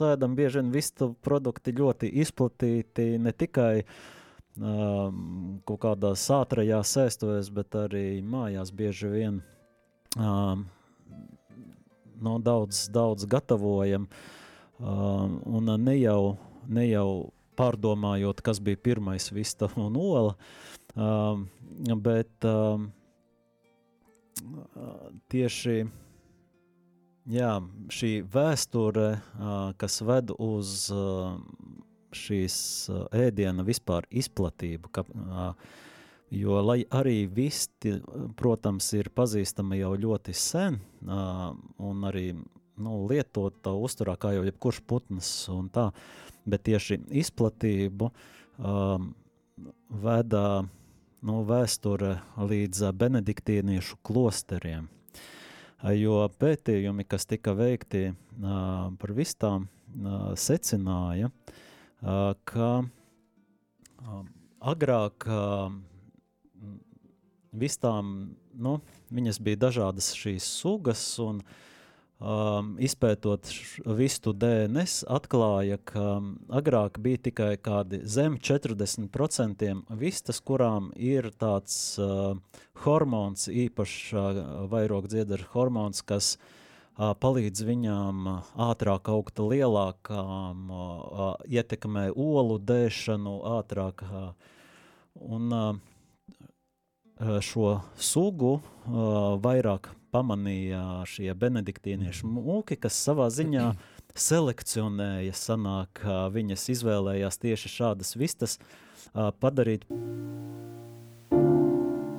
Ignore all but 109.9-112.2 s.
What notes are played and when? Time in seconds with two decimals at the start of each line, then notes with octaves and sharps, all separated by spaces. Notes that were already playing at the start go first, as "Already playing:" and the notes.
Already playing: A#2 D4 F4
111.31 D2 C3 D#3 D4 F4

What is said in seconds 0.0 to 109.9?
ēdam, bieži vien vistu produkti ļoti izplatīti ne tikai um, kaut kādās ātrajās ēstuvēs, bet arī mājās bieži vien um, no daudz, daudz gatavojam, un ne jau, ne jau pārdomājot, kas bija pirmais vista un ola, bet tieši jā, šī vēsture, kas ved uz šīs ēdiena vispār izplatību, ka, jo lai arī visti, protams, ir pazīstama jau ļoti sen, un arī nu, lietota uzturā kā jau jebkurš putns un tā, bet tieši izplatību um, veda nu, vēsture līdz benediktīniešu klosteriem. Jo pētījumi, kas tika veikti uh, par vistām, uh, secināja, uh, ka uh, agrāk uh, vistām, nu, viņas bija dažādas šīs sugas un uh, um, izpētot vistu DNS, atklāja, ka um, agrāk bija tikai kādi zem 40% vistas, kurām ir tāds uh, hormons, īpašs uh, vairogdziedara hormons, kas uh, palīdz viņām uh, ātrāk augt lielākām, uh, ietekmē olu dēšanu ātrāk. Uh, un uh, šo sugu uh, vairāk pamanīja šie benediktīniešu mhm. mūki, kas savā ziņā selekcionēja, sanāk, viņas izvēlējās tieši šādas vistas, padarīt